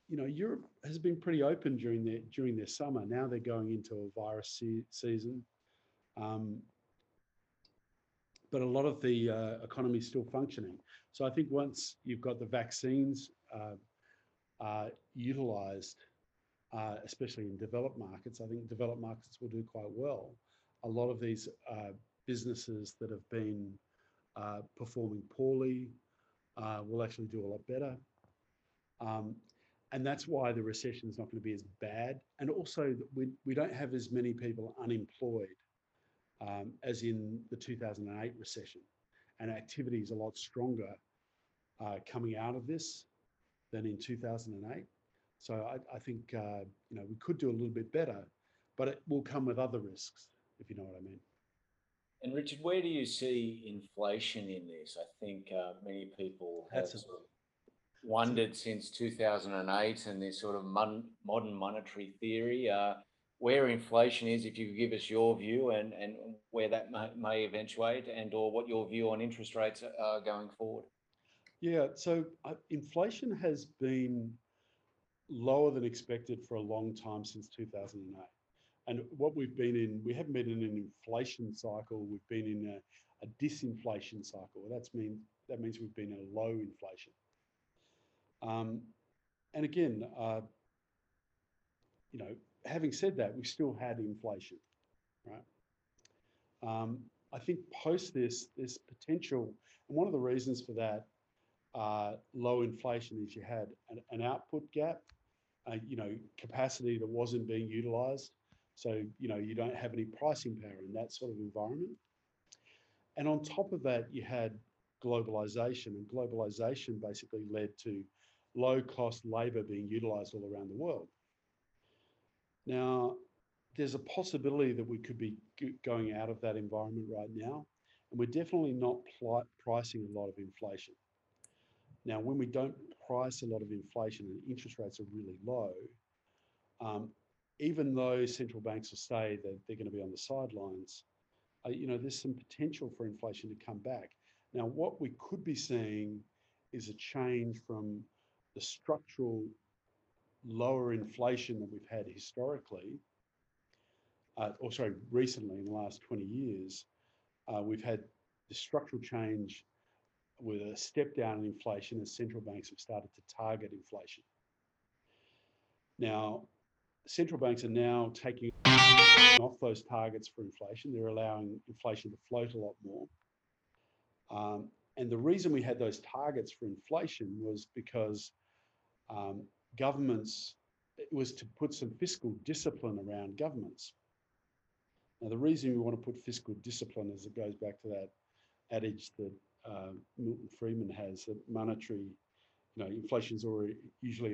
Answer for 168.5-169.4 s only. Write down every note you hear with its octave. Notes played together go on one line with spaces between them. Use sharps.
C3
G4
A#4
B3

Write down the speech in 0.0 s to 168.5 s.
you know, Europe has been pretty open during their during their summer. Now they're going into a virus se- season, um, but a lot of the uh, economy is still functioning. So I think once you've got the vaccines uh, uh, utilised, uh, especially in developed markets, I think developed markets will do quite well. A lot of these uh, businesses that have been uh, performing poorly will actually do a lot better. Um, and that's why the recession is not going to be as bad. And also, we, we don't have as many people unemployed um, as in the 2008 recession. And activity is a lot stronger uh, coming out of this than in 2008. So I, I think uh, you know we could do a little bit better, but it will come with other risks, if you know what I mean. And Richard, where do you see inflation in this? I think uh, many people have That's a, sort of wondered since 2008 and this sort of modern monetary theory, uh, where inflation is, if you could give us your view and, and where that may, may eventuate and or what your view on interest rates are going forward. Yeah, so uh, inflation has been lower than expected for a long time since 2008. And what we've been in, we haven't been in an inflation cycle, we've been in a, a disinflation cycle. That's mean, that means we've been in a low inflation. Um, and again, uh, you know, having said that, we still had inflation, right? Um, I think post this, there's potential, and one of the reasons for that uh, low inflation is you had an, an output gap, uh, you know, capacity that wasn't being utilised. So, you know, you don't have any pricing power in that sort of environment. And on top of that, you had globalization, and globalization basically led to low cost labor being utilized all around the world. Now, there's a possibility that we could be going out of that environment right now, and we're definitely not pricing a lot of inflation. Now, when we don't price a lot of inflation and interest rates are really low, um, even though central banks will say that they're going to be on the sidelines, uh, you know, there's some potential for inflation to come back. Now, what we could be seeing is a change from the structural lower inflation that we've had historically, uh, or sorry, recently in the last 20 years, uh, we've had the structural change with a step down in inflation as central banks have started to target inflation. Now, central banks are now taking